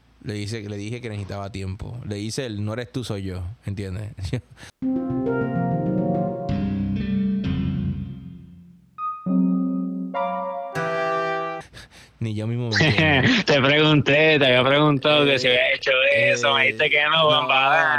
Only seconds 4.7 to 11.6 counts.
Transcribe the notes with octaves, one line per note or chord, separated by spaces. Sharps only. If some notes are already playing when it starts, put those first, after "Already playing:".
C4
F4
C3
A#4
A#3
F3
D#3
F#3
A#3
F4
C2 G2 G#3
G3 A3
F#1 C2 F2 F3
D#6
F#3 G#3 C4
C#5 F5 A#5 B5 D6
E3 G4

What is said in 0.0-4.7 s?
Le, dice, le dije que necesitaba tiempo. Le dice él, no eres tú, soy yo. ¿Entiendes?